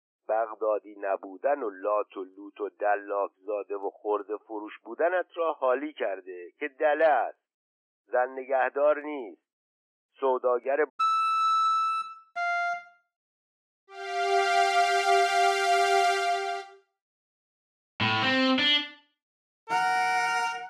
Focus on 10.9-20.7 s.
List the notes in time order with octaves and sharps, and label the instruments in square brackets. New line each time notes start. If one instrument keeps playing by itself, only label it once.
[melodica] E6
F5
[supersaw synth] G4 F5
[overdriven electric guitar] A2
C4
D4
[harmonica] A#4 [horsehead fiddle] F#5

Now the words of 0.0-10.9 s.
بغدادی نبودن و لات و لوت و دلاک زاده و خورده فروش بودنت را حالی کرده که دله است. زن نگهدار نیست. سوداگر